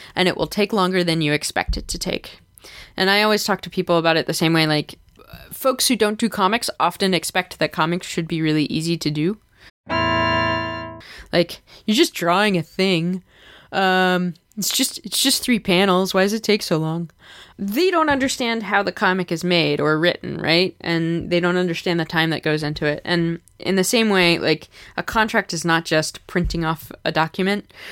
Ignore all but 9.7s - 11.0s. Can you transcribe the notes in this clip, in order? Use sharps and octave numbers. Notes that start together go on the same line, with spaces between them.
E2 A2 E4 C6 F6 A6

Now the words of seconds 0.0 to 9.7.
and it will take longer than you expect it to take. And I always talk to people about it the same way. Like folks who don't do comics often expect that comics should be really easy to do.